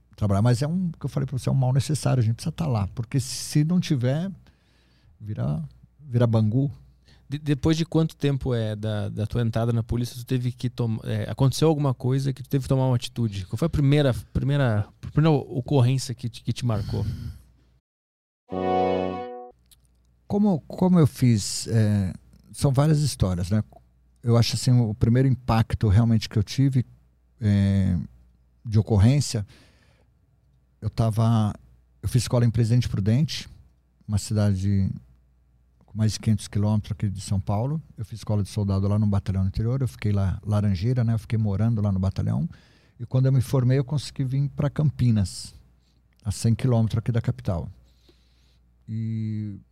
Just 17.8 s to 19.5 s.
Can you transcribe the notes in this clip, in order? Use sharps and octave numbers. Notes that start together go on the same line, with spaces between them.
F#2 B3 F#4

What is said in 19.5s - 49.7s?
Como, como eu fiz. É, são várias histórias, né? eu acho assim, o primeiro impacto realmente que eu tive é, de ocorrência, eu estava, eu fiz escola em Presidente Prudente, uma cidade mais de 500 quilômetros aqui de São Paulo. Eu fiz escola de soldado lá no batalhão interior, eu fiquei lá, Laranjeira, né? Eu fiquei morando lá no batalhão. E quando eu me formei, eu consegui vir para Campinas, a 100 quilômetros aqui da capital. E